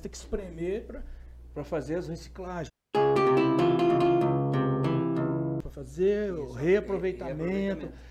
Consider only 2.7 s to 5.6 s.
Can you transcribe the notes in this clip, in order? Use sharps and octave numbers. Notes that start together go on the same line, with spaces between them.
C#2 G#4
G4
C3
E4
E3 F4
F4
C#2
F4
C#2
C3
E3
C#2